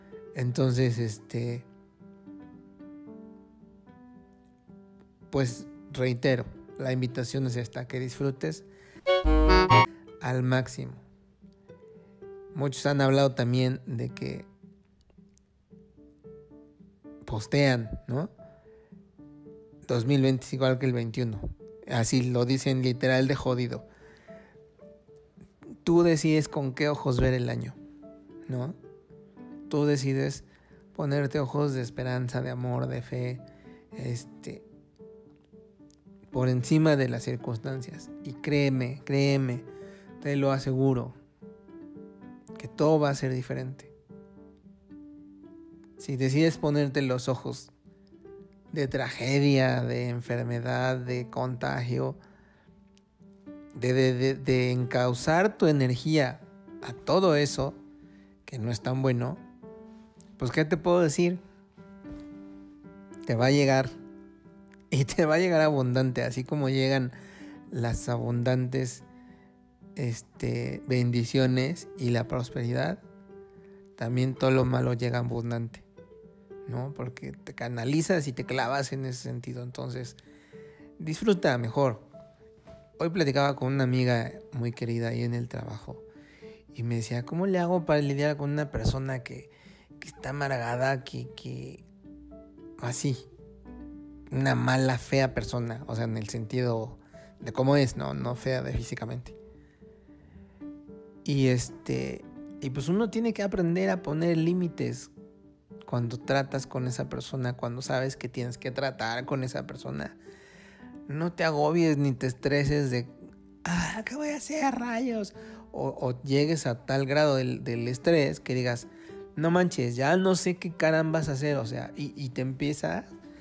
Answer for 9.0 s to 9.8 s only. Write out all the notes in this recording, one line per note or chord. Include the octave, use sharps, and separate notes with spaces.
F#4 C#5
G#1 D#3
F#3
A#2 F#3 G#3 C4 A#5 C#6